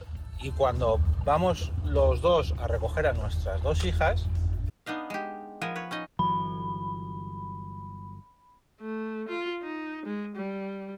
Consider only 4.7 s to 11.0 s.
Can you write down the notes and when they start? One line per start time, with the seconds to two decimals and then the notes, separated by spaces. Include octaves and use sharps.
4.86 B3 D4 D#4 F5
5.10 G#3 G4
5.61 F3 B3 A#4 G#5
5.76 B4 C#5
5.91 C#4 D#4 D#5
6.19 G1 E3 F#3 B5
8.80 A3
9.28 F4
9.62 D#4
10.05 G#3
10.36 G3